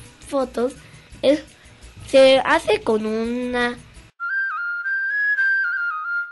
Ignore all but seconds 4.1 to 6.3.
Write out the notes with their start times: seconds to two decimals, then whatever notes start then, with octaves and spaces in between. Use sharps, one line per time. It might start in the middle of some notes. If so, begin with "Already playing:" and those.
4.20 F6
4.30 G6
4.51 D#6
4.57 F6
4.84 G6
5.10 G#6
5.37 G6
5.64 F6
5.72 G6
5.77 F6
5.91 D#6
6.05 F6